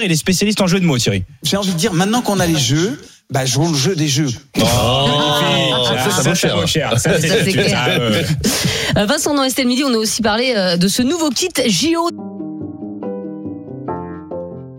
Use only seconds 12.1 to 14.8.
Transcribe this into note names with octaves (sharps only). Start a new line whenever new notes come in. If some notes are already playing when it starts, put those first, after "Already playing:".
Already playing: G#2
G3
D#3
A#1
G#2
G3 B4
D#3
A#1
C3
F2
D#3
F2 C5
C3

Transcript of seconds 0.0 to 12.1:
Il est spécialiste en jeu de mots, Thierry. J'ai envie de dire, maintenant qu'on a les jeux, Bah, jouons le jeu des jeux. Oh, ça, ça vaut cher. vaut cher. Ça, Ça, c'est c'est- clair. ça, euh, Euh, Vincent, dans Estelle Midi, on a aussi parlé euh, de ce nouveau kit JO